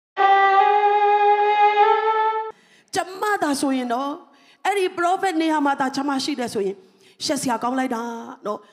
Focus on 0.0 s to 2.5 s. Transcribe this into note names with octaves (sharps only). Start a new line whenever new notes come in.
G4
G#4
G#4
A4